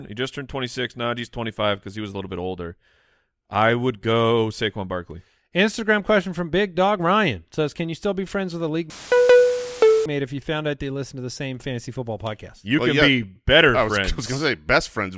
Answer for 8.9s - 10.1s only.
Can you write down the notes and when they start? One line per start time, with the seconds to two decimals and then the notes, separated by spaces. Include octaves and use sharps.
9.12 B4
9.29 B4
9.82 A4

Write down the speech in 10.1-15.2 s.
mate if you found out they listen to the same fantasy football podcast? You Well, can yeah. be better I was, friends. I was going to say best friends.